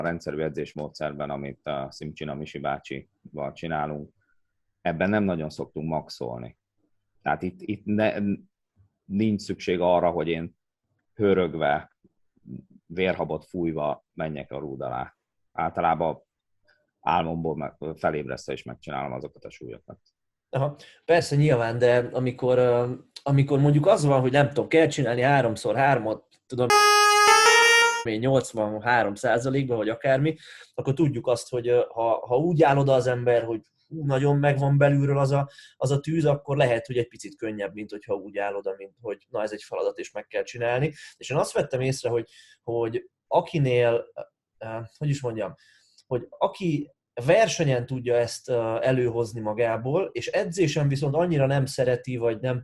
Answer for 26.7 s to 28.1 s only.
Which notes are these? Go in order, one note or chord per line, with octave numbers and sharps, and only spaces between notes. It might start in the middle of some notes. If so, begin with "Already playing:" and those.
Already playing: G#4
A4
A#4
A#4